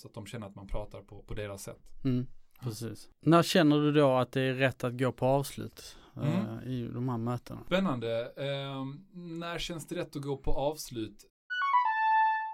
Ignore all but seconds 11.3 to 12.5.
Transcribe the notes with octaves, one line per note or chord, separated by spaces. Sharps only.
F#6
C#6
B5
A5